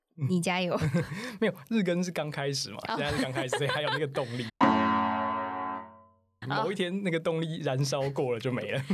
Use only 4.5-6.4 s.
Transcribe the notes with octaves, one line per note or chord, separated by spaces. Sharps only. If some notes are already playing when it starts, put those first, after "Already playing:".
F#2 A2